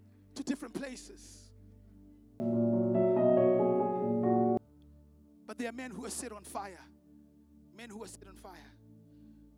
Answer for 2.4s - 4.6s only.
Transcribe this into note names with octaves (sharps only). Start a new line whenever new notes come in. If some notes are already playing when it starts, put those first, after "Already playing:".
Already playing: A#2 F#3 E5
A#2
F#3
F#3 E5
B2 D#5
B2 C#5
F#3 G#4
F#3 G#4
A#2
A#2 F#4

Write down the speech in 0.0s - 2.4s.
to different places.